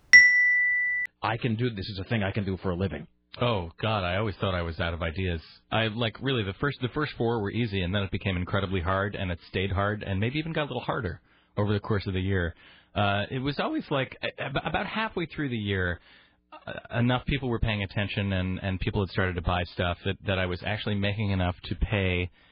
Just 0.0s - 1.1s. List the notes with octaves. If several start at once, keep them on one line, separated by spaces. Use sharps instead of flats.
B6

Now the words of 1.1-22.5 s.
I can do this is a thing I can do for a living. Oh God, I always thought I was out of ideas. I like really the first the first four were easy, and then it became incredibly hard, and it stayed hard, and maybe even got a little harder over the course of the year. Uh, it was always like about halfway through the year, uh, enough people were paying attention, and and people had started to buy stuff that that I was actually making enough to pay